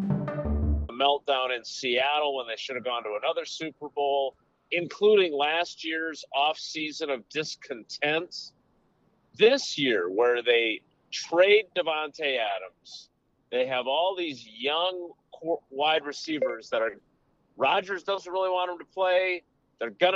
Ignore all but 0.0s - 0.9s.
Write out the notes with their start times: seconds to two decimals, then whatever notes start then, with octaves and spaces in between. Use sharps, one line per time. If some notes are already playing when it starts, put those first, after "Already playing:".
Already playing: G3
0.10 D3
0.28 D4
0.45 D2
0.63 D2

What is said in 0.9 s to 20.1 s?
meltdown in Seattle when they should have gone to another Super Bowl, including last year's off season of discontent. This year, where they trade Davante Adams, they have all these young wide receivers that are. Rodgers doesn't really want them to play. They're going